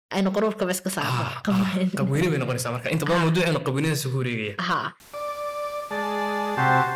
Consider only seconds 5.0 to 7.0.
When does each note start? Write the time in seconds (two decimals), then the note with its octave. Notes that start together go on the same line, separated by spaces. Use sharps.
5.14 D5
5.91 G#3 D5 A5
6.57 C3 F#4 G4 C5 A5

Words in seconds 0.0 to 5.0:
Aynu quruurkaba iska saarno Ah, ah, bay noqonaysaa marka. Inta badan mawduuceenu qabweynadaas ku wareegaya ha